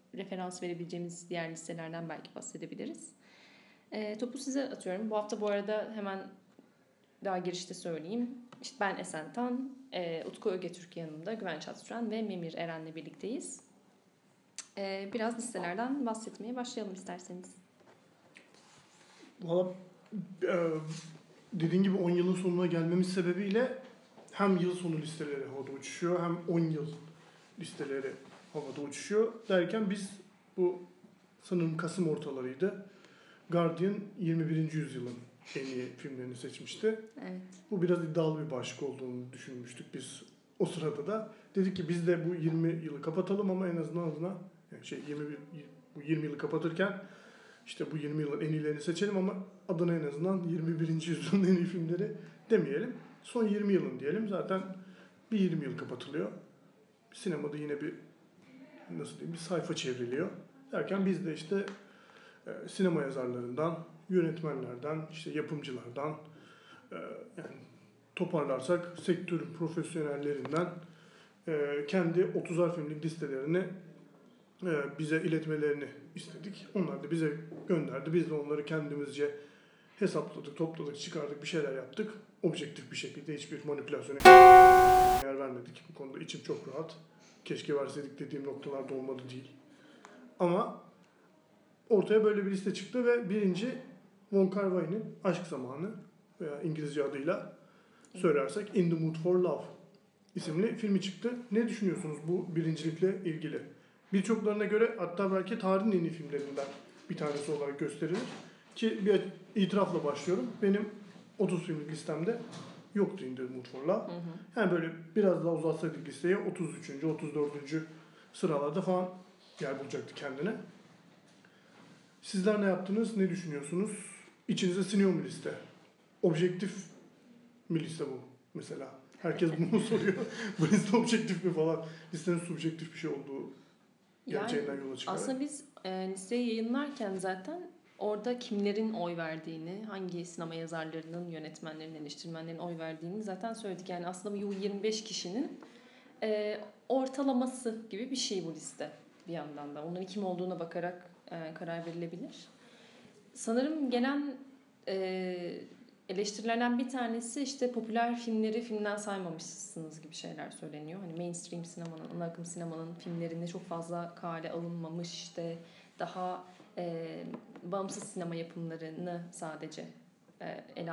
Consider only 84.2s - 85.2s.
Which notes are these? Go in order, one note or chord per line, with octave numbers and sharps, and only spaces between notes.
F#4 G4 C5 F#5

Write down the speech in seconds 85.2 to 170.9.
yer vermedik. Bu konuda içim çok rahat. Keşke verseydik dediğim noktalarda olmadı değil. Ama ortaya böyle bir liste çıktı ve birinci Von Kar Wai'nin Aşk Zamanı veya İngilizce adıyla söylersek In the Mood for Love isimli filmi çıktı. Ne düşünüyorsunuz bu birincilikle ilgili? Birçoklarına göre hatta belki tarihin en iyi filmlerinden bir tanesi olarak gösterilir. Ki bir itirafla başlıyorum. Benim 30 filmlik listemde yoktu In the Mood for Love. Hı hı. Yani böyle biraz daha uzatsaydık listeye 33. 34. sıralarda falan yer bulacaktı kendine. Sizler ne yaptınız? Ne düşünüyorsunuz? İçinize siniyor mu liste? Objektif mi liste bu mesela? Herkes bunu soruyor. bu liste objektif mi falan? Listenin subjektif bir şey olduğu gerçeğinden yola çıkarak. Aslında biz e, listeyi yayınlarken zaten orada kimlerin oy verdiğini, hangi sinema yazarlarının, yönetmenlerin, eleştirmenlerin oy verdiğini zaten söyledik. Yani aslında bu 25 kişinin e, ortalaması gibi bir şey bu liste bir yandan da. Onların kim olduğuna bakarak e, karar verilebilir. Sanırım gelen e, eleştirilerden bir tanesi işte popüler filmleri filmden saymamışsınız gibi şeyler söyleniyor. Hani mainstream sinemanın, ana akım sinemanın filmlerinde çok fazla kale alınmamış işte daha e, bağımsız sinema yapımlarını sadece e, ele